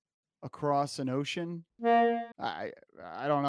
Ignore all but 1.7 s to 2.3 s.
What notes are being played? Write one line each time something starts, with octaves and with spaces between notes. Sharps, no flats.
A#3